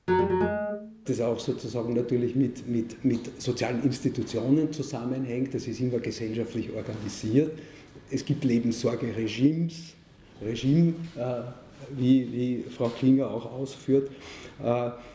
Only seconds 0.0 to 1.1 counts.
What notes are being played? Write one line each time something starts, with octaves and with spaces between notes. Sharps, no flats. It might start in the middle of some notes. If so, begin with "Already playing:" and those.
F#3
G3
F#3
G#3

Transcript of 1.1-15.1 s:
das auch sozusagen natürlich mit, mit, mit sozialen Institutionen zusammenhängt. Das ist immer gesellschaftlich organisiert. Es gibt Lebenssorge-Regimes, Regime, äh, wie, wie Frau Klinger auch ausführt. Äh,